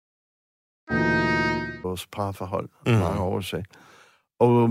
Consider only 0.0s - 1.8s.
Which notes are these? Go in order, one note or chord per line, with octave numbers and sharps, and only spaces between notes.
D2 A#2 E3 D#4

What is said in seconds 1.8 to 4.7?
vores parforhold Mhm. mange årsager. Og